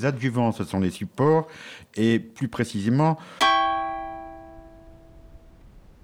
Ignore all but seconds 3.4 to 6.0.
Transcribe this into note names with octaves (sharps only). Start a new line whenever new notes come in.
E4 G5 C#6